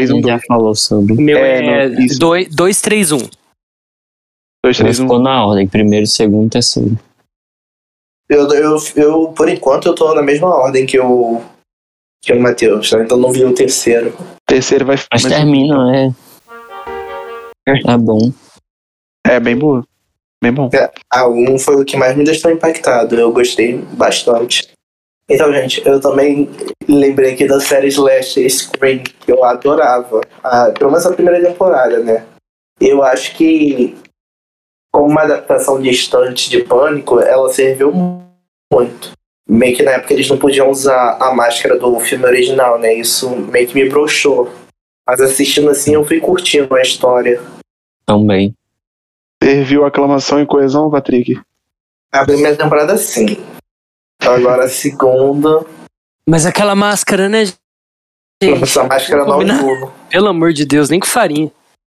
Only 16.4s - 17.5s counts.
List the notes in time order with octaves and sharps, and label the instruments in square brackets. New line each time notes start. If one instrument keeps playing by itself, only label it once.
[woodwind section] A#3
C#4 G4 A#4 C#5
[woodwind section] A#3 [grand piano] G4 A#4
[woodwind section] C#4 G4 A#4 C#5
A#3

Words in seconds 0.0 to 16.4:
A Fez um gente já dois. falou sobre. Meu É, é não, isso. 2, 3, 1. 2, Não 3, 1. ficou na ordem. Primeiro, segundo, terceiro. Eu, eu, eu, por enquanto, eu tô na mesma ordem que o, que o Matheus, tá? Então não vi o terceiro. O terceiro vai Mas mas- termina, é.